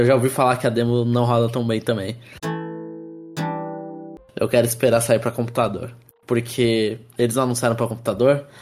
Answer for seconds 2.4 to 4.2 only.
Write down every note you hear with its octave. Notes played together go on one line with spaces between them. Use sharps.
E3 A3 E4
E3 G3 D4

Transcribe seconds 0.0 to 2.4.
Eu já ouvi falar que a demo não roda tão bem também.